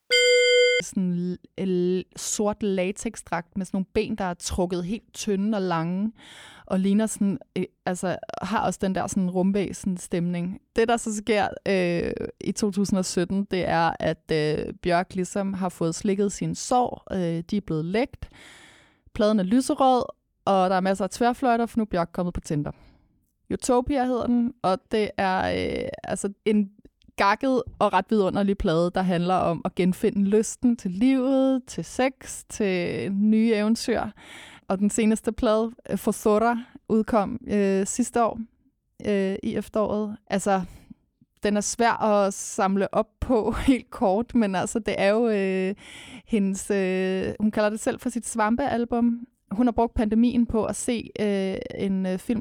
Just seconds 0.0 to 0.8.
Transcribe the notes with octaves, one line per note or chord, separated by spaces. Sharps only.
B4 F#6 C7 G7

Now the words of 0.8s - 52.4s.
sådan en sort latexdragt med sådan nogle ben, der er trukket helt tynde og lange, og ligner sådan, øh, altså har også den der sådan rumvæsen stemning. Det, der så sker øh, i 2017, det er, at øh, Bjørk ligesom har fået slikket sin sår, øh, de er blevet lægt, pladen er lyserød, og der er masser af tværfløjter, for nu er Bjørk kommet på Tinder. Utopia hedder den, og det er øh, altså en gakket og ret vidunderlig plade, der handler om at genfinde lysten til livet, til sex, til nye eventyr. Og den seneste plade, øh, Fosora, udkom øh, sidste år øh, i efteråret. Altså, den er svær at samle op på helt kort, men altså det er jo øh, hendes, øh, hun kalder det selv for sit svampealbum, hun har brugt pandemien på at se øh, en øh, film,